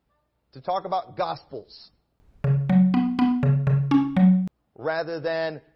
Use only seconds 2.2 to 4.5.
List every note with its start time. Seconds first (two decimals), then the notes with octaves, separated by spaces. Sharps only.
2.44 C#3
2.69 F#3
2.94 B3
3.19 B3
3.43 C#3
3.67 C#3
3.91 C#4
4.17 F#3